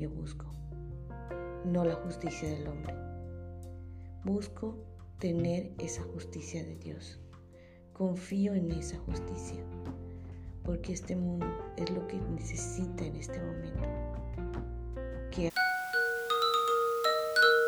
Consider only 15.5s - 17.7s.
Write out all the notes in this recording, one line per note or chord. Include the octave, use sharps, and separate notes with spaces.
F#5 F#6
A#4 F#6
A#4 D#6
E6
D#6
A#4 D#6
D#5 E6
F#6
A#4 E6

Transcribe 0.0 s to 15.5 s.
yo busco, no la justicia del hombre. Busco tener esa justicia de Dios. Confío en esa justicia, porque este mundo es lo que necesita en este momento. Que